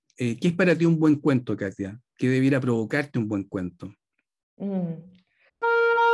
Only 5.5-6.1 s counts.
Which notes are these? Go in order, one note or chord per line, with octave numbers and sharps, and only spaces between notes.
A#4
A#4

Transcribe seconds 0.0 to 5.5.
eh, ¿qué es para ti un buen cuento, Katia? ¿Qué debiera provocarte un buen cuento? Mm.